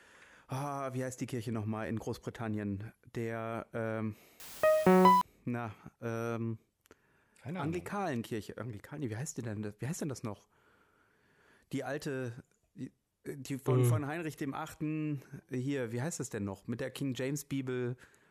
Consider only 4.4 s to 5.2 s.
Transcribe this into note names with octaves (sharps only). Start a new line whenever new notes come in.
D#5
F#3
B5